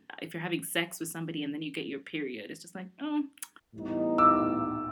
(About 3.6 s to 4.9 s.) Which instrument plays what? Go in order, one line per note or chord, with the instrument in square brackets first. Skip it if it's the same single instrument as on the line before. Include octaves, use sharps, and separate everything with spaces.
[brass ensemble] A2 E3 G3 B3 D#4
[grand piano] D6 E6